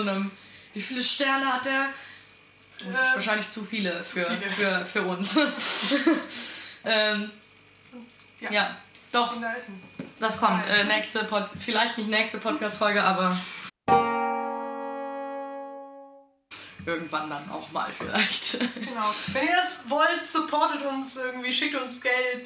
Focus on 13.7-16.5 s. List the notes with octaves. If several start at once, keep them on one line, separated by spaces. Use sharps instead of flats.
A#3 C#4 A#4 G5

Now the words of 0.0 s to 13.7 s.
einem. Wie viele Sterne hat der? Äh, Wahrscheinlich zu viele für, viele. Für, für uns. ähm, Ja. ja. doch, das kommt. Äh, nächste Pod vielleicht nicht nächste Podcast-Folge, aber